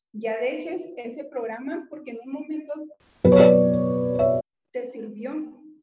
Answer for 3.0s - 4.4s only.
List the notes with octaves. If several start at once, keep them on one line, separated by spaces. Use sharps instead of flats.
B2 F#3 B4
C#5
B4 D5
C#5 E5